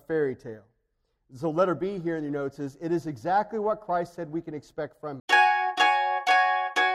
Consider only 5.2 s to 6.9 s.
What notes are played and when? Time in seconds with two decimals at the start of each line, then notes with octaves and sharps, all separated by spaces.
5.29 F#4 C#5 G#5
5.77 F#4 C#5 G#5
6.27 F#4 C#5 G#5
6.76 F#4 C#5 G#5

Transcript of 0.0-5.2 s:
fairy tale. So, letter B here in your notes is it is exactly what Christ said we can expect from